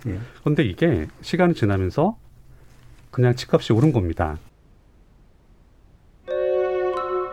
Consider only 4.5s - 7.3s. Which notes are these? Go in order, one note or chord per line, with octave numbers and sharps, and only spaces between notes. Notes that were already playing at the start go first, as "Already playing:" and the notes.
F#4 C5 D5
C6 E6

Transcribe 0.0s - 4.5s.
예, 예. 그런데 이게 시간이 지나면서 그냥 집값이 오른 겁니다.